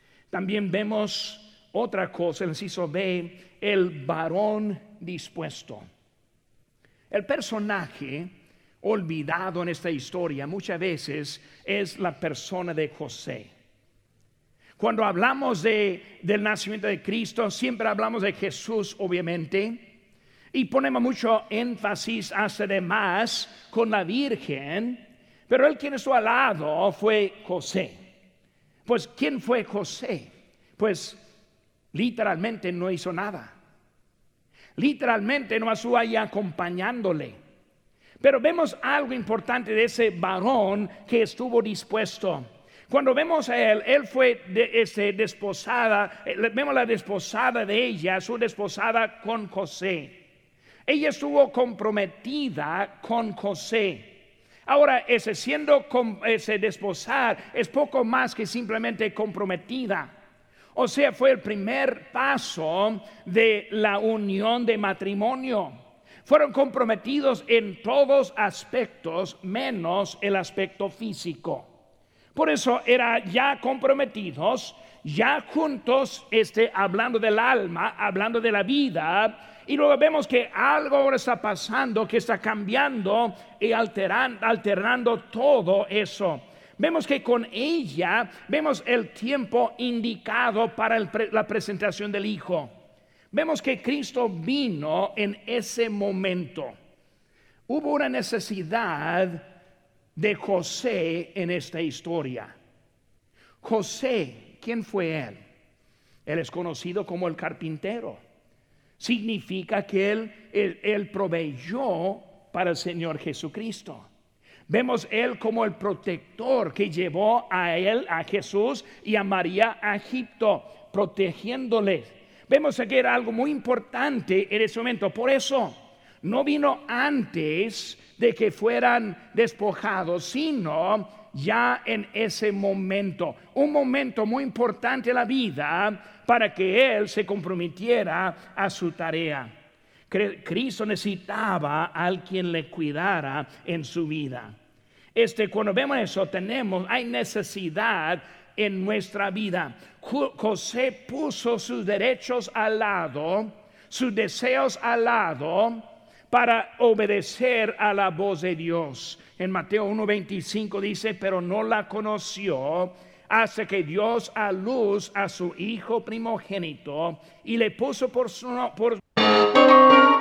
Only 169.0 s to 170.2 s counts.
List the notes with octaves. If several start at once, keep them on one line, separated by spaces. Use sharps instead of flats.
G#2 G#3
C4 D4 C#5
D#4 C#6
C#4 A#4